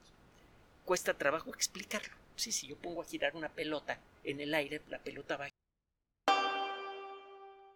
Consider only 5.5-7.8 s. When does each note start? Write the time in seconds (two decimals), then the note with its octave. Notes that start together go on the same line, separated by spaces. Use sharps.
6.28 G4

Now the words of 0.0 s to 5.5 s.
cuesta trabajo explicarlo. Sí, si yo pongo a girar una pelota en el aire, la pelota va a